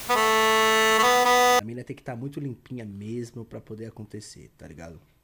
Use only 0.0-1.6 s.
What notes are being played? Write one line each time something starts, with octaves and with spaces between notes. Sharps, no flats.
B3
A3
A3
B3
B3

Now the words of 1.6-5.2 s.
A mina tem que estar muito limpinha mesmo pra poder acontecer, tá ligado?